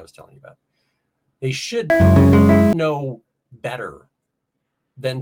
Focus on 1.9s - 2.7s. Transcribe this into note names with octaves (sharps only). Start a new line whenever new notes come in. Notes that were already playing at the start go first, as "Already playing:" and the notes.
Already playing: E4
C#2 F#2
C#3
G#3
E4